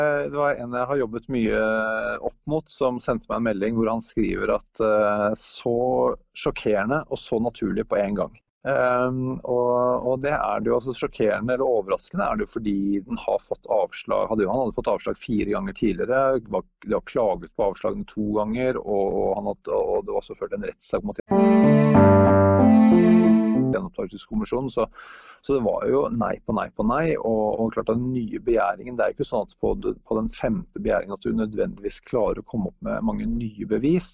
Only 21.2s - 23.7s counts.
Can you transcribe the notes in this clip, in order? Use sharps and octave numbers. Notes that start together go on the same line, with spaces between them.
G3 A3
D3
G2
G2
A3 C4
F3
E4
C3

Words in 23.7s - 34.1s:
Gjenopptakelseskommisjonen. Så, så, det var jo nei på nei på nei. Og, klart den nye begjæringen, Det er jo ikke sånn at på, på den femte begjæringen at du nødvendigvis klarer å komme opp med mange nye bevis.